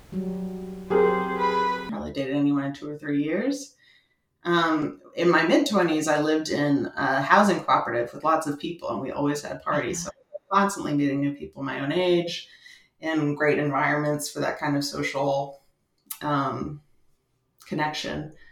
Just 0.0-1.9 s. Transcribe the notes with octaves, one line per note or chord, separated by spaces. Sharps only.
F#3 G3
F#3 C4 G4 G#4 A#4 C5
B4 B5